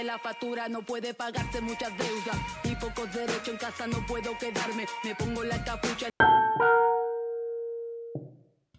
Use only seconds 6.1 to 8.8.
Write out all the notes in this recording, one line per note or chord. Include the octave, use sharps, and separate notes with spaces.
A4 G6
A#4 F#5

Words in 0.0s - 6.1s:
la factura no puede pagarse muchas deudas. Y pocos derechos en casa no puedo quedarme. Me pongo la capucha,